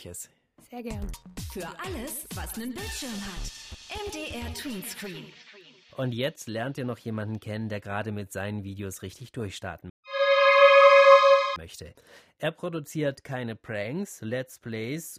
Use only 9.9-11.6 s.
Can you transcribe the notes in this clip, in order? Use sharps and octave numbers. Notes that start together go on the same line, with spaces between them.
C#5 C6 D#6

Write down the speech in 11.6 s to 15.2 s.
möchte. Er produziert keine Pranks, Let's Plays